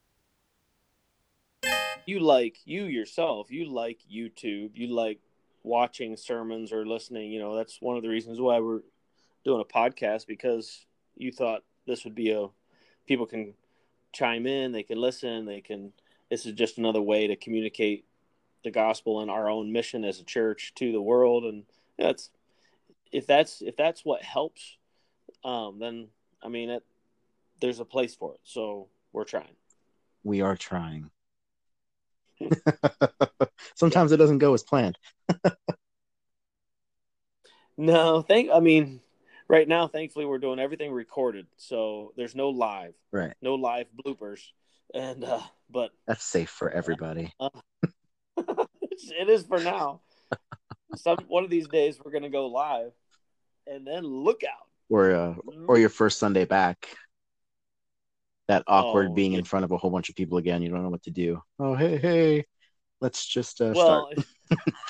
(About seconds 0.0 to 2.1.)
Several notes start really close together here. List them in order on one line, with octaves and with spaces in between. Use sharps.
C5 A5 G#5 D#5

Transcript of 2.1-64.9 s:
you like you yourself, you like YouTube, you like watching sermons or listening. You know, that's one of the reasons why we're doing a podcast because you thought this would be a people can chime in, they can listen, they can. This is just another way to communicate the gospel and our own mission as a church to the world, and that's if that's if that's what helps, um, then I mean it. There's a place for it, so we're trying. We are trying. Sometimes it doesn't go as planned. No, thank. I mean, right now, thankfully, we're doing everything recorded, so there's no live, Right. no live bloopers, and uh, but That's safe for everybody. it is for now. Some one of these days we're gonna go live, and then look out. Or uh, or your first Sunday back. That awkward Oh, being yeah. in front of a whole bunch of people again. You don't know what to do. Oh hey hey, let's just uh, well,